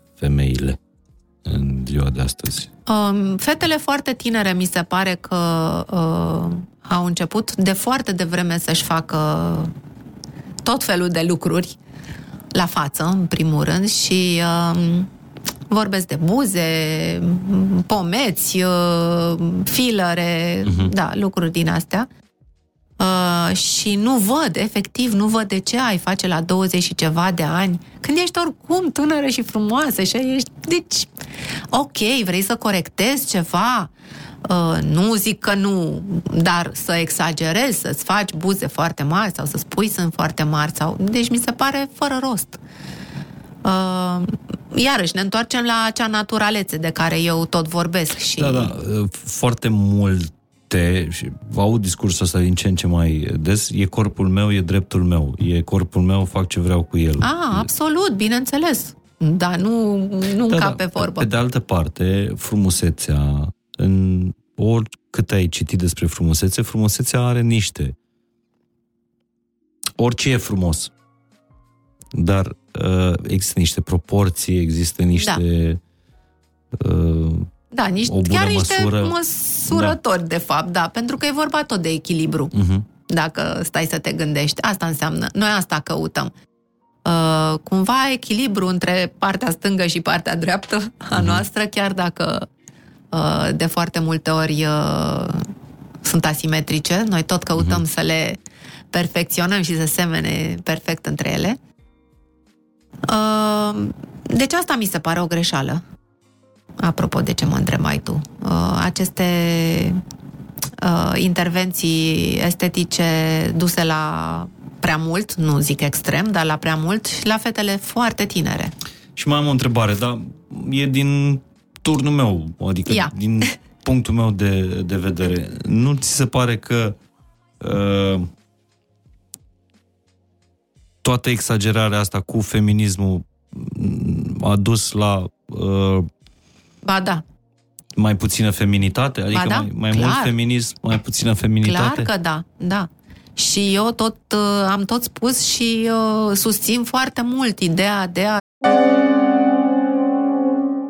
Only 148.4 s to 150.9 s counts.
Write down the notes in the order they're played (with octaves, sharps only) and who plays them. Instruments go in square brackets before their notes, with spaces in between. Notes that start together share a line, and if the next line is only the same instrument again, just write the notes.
[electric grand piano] G#3 D5 F#5 [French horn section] C4 C#4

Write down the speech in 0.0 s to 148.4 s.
femeile în ziua de astăzi? Uh, fetele foarte tinere mi se pare că uh, au început de foarte devreme să-și facă tot felul de lucruri la față, în primul rând, și uh, Vorbesc de buze, pomeți, uh, filere, uh-huh. da, lucruri din astea. Uh, și nu văd, efectiv, nu văd de ce ai face la 20 și ceva de ani, când ești oricum tânără și frumoasă și ești... Deci, ok, vrei să corectezi ceva, uh, nu zic că nu, dar să exagerezi, să-ți faci buze foarte mari sau să spui sunt foarte mari sau... Deci mi se pare fără rost. Uh, iarăși ne întoarcem la acea naturalețe de care eu tot vorbesc. Și... Da, da, foarte multe, și aud discursul ăsta din ce în ce mai des, e corpul meu, e dreptul meu, e corpul meu, fac ce vreau cu el. Ah, absolut, bineînțeles. Da, nu, nu da, ca da, pe vorbă. Pe de altă parte, frumusețea, în oricât ai citit despre frumusețe, frumusețea are niște. Orice e frumos Dar uh, există niște proporții, există niște... Da. Uh, da, niște, o bună chiar niște măsură. măsurători, da. de fapt, da, pentru că e vorba tot de echilibru. uh-huh. Dacă stai să te gândești. Asta înseamnă. Noi asta căutăm. Uh, cumva echilibru între partea stângă și partea dreaptă a noastră, chiar dacă uh, de foarte multe ori uh, sunt asimetrice. Noi tot căutăm să le perfecționăm și să semene perfect între ele. Uh, deci asta mi se pare o greșeală. Apropo de ce mă întrebai tu. Uh, aceste uh, intervenții estetice duse la prea mult, nu zic extrem, dar la prea mult și la fetele foarte tinere. Și mai am o întrebare, dar e din turnul meu, adică Ia. din punctul meu de, de vedere. Nu ți se pare că uh, toată exagerarea asta cu feminismul mm, a dus la uh, Ba da, mai puțină feminitate? Adică da, mai, mai clar. mult feminism, mai puțină feminitate? clar că da, da. Și eu tot uh, am tot spus și uh, susțin foarte mult ideea de a